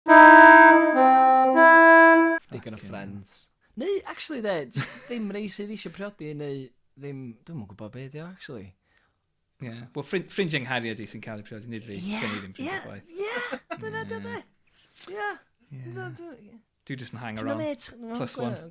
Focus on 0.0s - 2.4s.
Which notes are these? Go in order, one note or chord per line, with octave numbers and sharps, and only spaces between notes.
D#4 E4
C4
E4